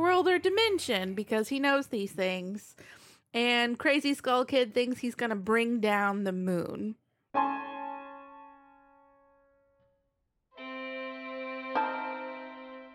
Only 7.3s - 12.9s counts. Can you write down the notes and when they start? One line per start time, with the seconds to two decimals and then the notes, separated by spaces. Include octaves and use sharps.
7.34 C#4 G#5 A5 C6
10.57 C4 C5 E5
11.75 D#4 A5 A#5 F6 G6